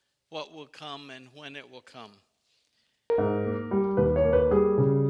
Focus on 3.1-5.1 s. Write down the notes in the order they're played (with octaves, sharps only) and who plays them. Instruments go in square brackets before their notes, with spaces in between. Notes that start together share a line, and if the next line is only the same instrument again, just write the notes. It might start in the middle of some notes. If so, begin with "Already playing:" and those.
Already playing: [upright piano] A#4
G#2
A#3
G3
D#2 B4
C#5
A#3
B4
G3 G#4
C#3